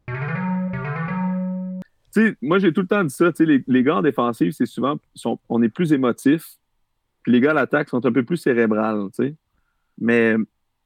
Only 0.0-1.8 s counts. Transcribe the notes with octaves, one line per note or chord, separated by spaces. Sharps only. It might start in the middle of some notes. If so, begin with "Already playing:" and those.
B2
C3
D3
E3
F#3
C3
D3
E3
F#3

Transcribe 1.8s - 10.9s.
tu sais, moi, j'ai tout le temps dit ça, tu sais, les, les, gars en défensive, c'est souvent, on est plus émotifs. Puis les gars à l'attaque sont un peu plus cérébrales, tu sais. Mais